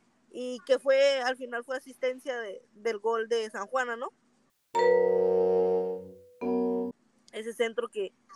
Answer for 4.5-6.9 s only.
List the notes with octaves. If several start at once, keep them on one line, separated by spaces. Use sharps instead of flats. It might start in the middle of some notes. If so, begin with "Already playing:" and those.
F#2 B4 A#5
F#2 B3